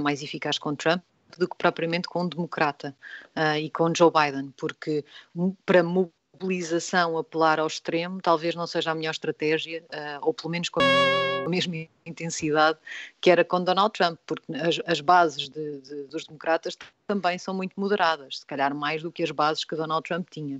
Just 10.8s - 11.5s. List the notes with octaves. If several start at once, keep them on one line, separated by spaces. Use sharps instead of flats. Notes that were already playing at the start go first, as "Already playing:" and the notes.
Already playing: C3 F3 C4 C#5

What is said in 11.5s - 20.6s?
a mesma intensidade que era com Donald Trump, porque as, as bases de, de, dos democratas também são muito moderadas, se calhar mais do que as bases que Donald Trump tinha.